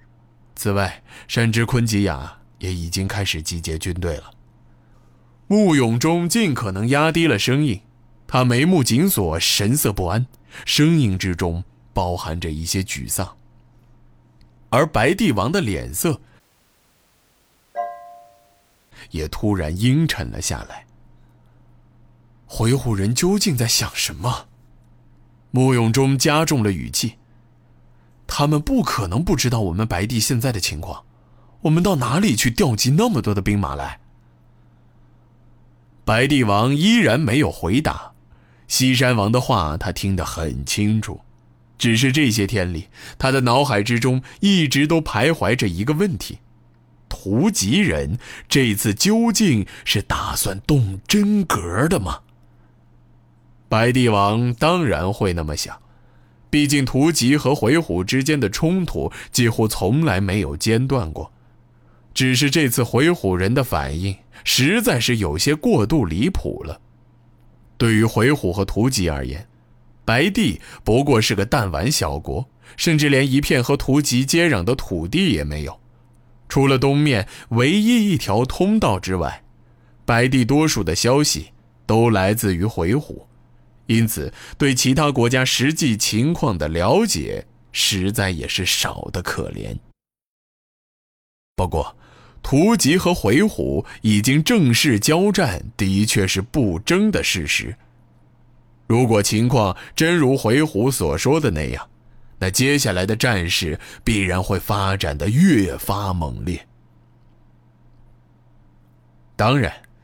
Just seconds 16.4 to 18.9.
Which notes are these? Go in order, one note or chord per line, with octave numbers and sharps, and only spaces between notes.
D5 F5 C6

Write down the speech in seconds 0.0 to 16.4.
此外，山之昆吉亚也已经开始集结军队了。穆永忠尽可能压低了声音，他眉目紧锁，神色不安，声音之中包含着一些沮丧。而白帝王的脸色